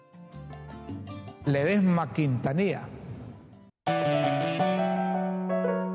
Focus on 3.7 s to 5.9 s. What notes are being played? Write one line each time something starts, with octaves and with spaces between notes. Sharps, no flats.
E3 D5 F#5
D3 D5
E5
C#3 D5 F#5
E3
F#3 D5 F#5
E5 G5
E5 G5
D5 F#5
C#5 E5
B4
A#4 C#5